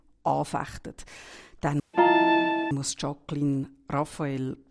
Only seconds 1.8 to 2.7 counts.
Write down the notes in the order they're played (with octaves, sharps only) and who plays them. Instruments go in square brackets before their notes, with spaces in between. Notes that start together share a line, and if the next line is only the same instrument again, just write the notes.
[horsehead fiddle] E4 A5 [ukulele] F4 D#5 A#5